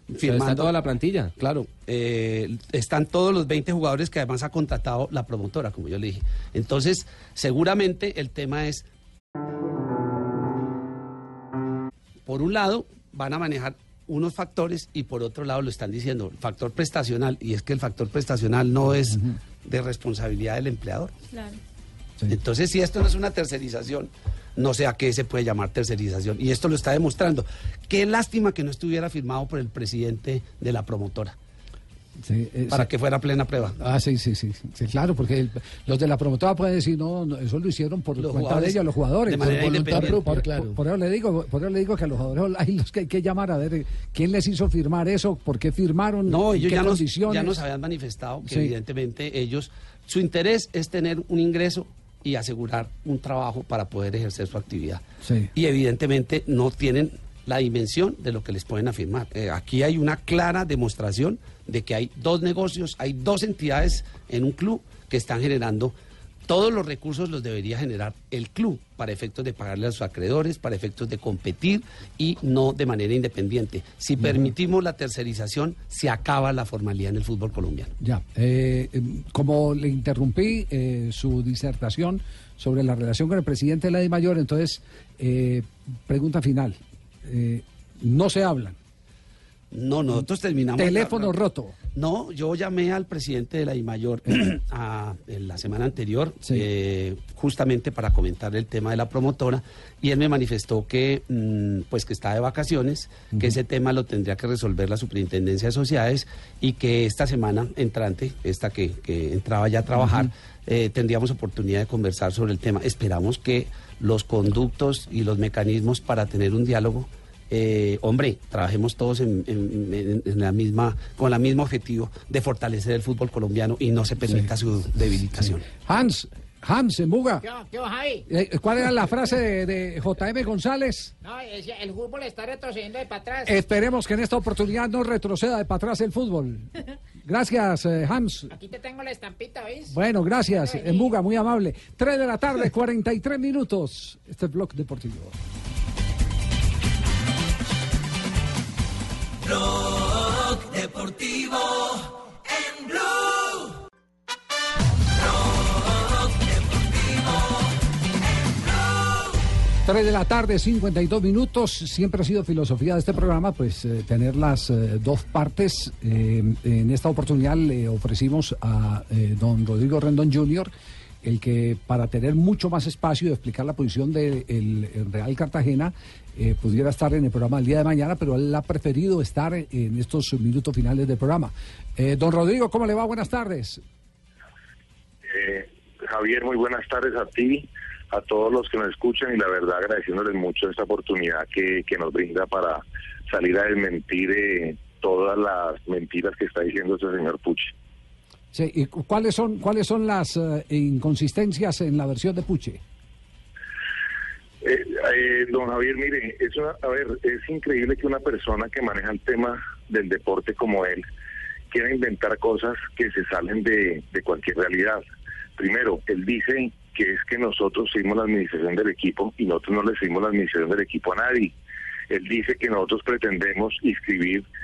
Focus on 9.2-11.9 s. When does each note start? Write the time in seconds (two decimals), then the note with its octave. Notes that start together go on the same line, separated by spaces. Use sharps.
9.35 D3
9.48 D3
9.62 E3
9.75 C3
9.88 B2
10.16 B2
10.34 D3
10.43 C3
11.53 C3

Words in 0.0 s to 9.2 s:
O sea, Firmando. está toda la plantilla. Claro, eh, están todos los 20 jugadores que además ha contratado la promotora, como yo le dije. Entonces, seguramente el tema es,